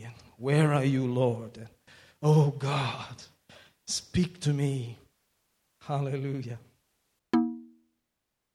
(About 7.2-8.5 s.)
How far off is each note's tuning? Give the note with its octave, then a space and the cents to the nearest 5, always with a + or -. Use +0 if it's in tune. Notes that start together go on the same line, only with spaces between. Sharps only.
A#3 +40 E4 -40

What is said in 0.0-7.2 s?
And where are you, Lord? And, oh, God, speak to me. Hallelujah.